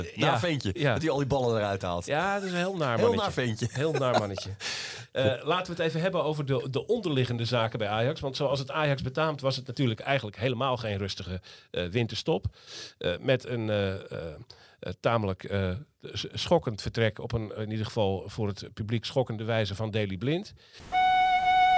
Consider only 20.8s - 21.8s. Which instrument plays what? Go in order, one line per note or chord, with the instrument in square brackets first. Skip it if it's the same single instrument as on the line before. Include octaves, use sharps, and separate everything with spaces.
[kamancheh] F#5
F#5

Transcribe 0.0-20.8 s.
Naar Ja, ventje, ja. dat hij al die ballen eruit haalt. Ja, dat is een heel naar Heel mannetje. naar ventje. Heel naar mannetje. Laten we het even hebben over de, de onderliggende zaken bij Ajax. Want zoals het Ajax betaamt was het natuurlijk eigenlijk helemaal geen rustige winterstop. Eh, met een eh, eh, eh, tamelijk eh, schokkend vertrek op een in ieder geval voor het publiek schokkende wijze van Daley Blind.